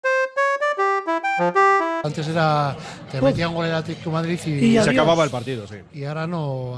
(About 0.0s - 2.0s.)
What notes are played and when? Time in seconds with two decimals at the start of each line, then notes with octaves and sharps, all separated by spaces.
0.04 C5
0.37 C#5
0.61 D5
0.78 G4
1.07 E4
1.24 G5
1.39 F3
1.55 G4
1.80 E4